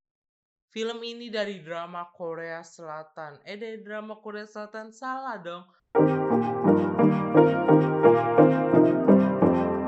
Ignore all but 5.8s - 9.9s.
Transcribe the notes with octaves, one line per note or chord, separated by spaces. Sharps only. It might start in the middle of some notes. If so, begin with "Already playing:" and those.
D#3 C4 G4 A#4
A#2 A#3 G4
G2 F3 D#4 A#4
D#3 G3 A#3
D#3 C4 F4 A#4
D#3 C4 G4 A#4
A#2 A#3 F4 A#4
D#3 C4 F4 A#4
C3 F3 D#4 A#4
G2 G3 C4
F2 F3 C4 G4